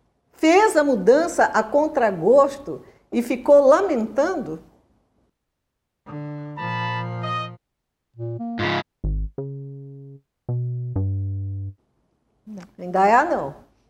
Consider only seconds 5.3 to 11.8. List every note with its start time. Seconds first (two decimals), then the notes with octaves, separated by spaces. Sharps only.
6.06 D3
6.57 A#2 F3 A5 B5
7.23 D#5
8.16 A#2
8.39 A#3
8.59 G#2 C#3 F4
9.04 G#1
9.38 C#3
10.49 B2
10.96 G2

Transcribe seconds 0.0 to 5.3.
fez a mudança a contragosto e ficou lamentando?